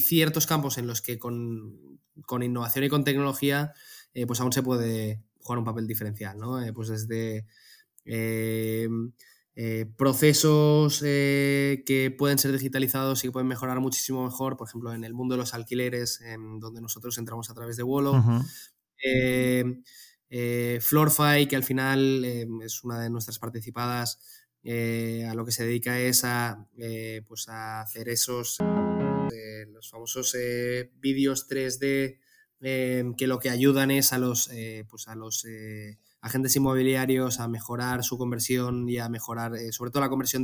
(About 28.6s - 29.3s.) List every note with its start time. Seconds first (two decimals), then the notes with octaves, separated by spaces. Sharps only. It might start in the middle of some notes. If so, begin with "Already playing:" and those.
Already playing: F2 G#3
28.77 F2
29.00 C#3